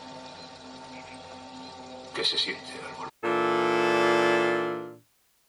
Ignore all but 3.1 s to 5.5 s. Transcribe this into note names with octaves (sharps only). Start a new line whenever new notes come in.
A#2 E3 D4 A4